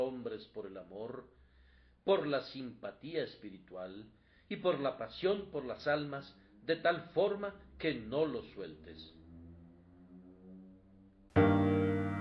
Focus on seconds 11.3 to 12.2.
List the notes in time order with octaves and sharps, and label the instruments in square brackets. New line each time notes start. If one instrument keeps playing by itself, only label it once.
[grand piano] G2 D#3 A#3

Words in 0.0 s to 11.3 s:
hombres por el amor, por la simpatía espiritual y por la pasión por las almas, de tal forma que no los sueltes.